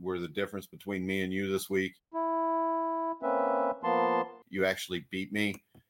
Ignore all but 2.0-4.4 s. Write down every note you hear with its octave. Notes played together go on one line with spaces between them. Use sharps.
E4
A#3 C4 C#4 B4 E5
F3 A#3 B3 A5 C6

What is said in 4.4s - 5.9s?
You actually beat me.